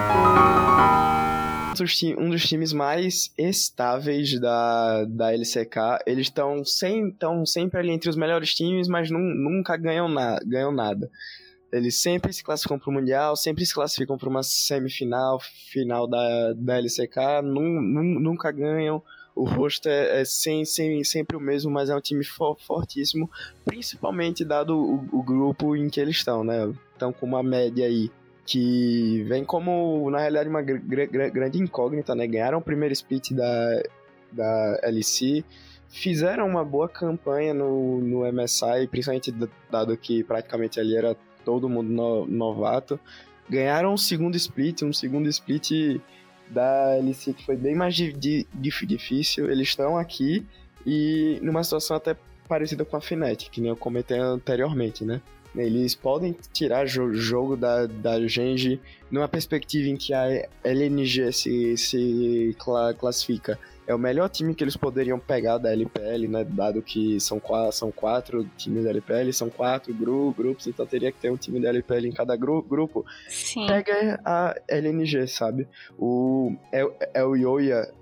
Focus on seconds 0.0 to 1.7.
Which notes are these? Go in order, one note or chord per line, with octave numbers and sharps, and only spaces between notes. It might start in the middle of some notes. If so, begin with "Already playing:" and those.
Already playing: G#2
G#5
F#3 B5
D#6
D#2 C#6
D#6
D#2 D#6
C#6
D#2 B5